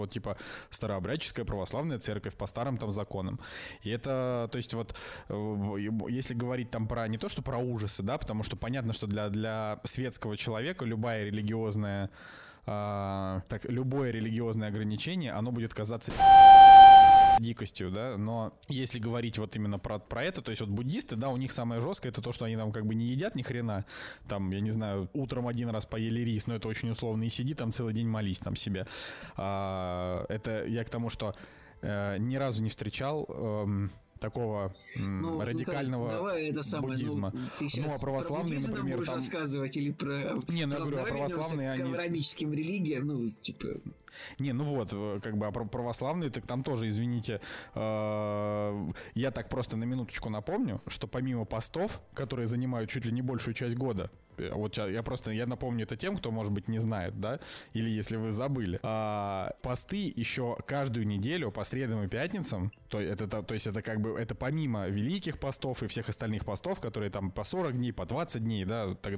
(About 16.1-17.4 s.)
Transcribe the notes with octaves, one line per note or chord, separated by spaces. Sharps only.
G5